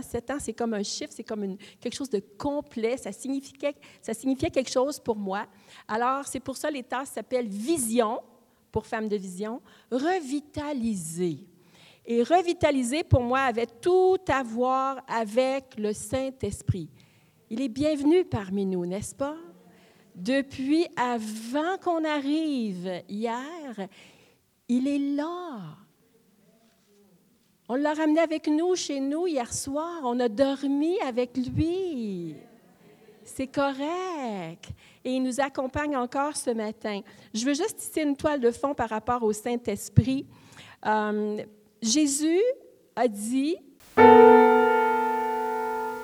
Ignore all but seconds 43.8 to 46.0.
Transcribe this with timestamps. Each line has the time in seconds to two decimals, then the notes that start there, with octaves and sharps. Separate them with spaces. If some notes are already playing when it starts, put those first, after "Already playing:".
43.97 B3 A4 A#4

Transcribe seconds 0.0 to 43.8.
Sept ans, c'est comme un chiffre, c'est comme quelque chose de complet. Ça signifiait, ça signifiait quelque chose pour moi. Alors, c'est pour ça les tâches s'appellent Vision, pour Femmes de Vision, revitaliser. Et revitaliser, pour moi, avait tout à voir avec le Saint-Esprit. Il est bienvenu parmi nous, n'est-ce pas? Depuis avant qu'on arrive hier, il est là. On l'a ramené avec nous chez nous hier soir. On a dormi avec lui. C'est correct. Et il nous accompagne encore ce matin. Je veux juste tisser une toile de fond par rapport au Saint-Esprit. Euh, Jésus a dit